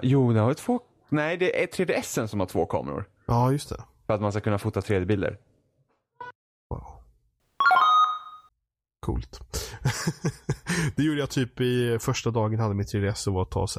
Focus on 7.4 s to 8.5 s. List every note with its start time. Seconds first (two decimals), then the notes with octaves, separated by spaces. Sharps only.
7.60 C#6
7.66 F6
7.71 F#5
7.76 C6
7.81 D#6